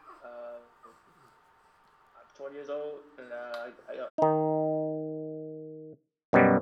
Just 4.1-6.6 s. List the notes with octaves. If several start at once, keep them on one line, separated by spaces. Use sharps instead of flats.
D#3 D#4
F#2 B2 F#3 G3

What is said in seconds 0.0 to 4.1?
Uh, I'm 20 years old, and uh, I, I,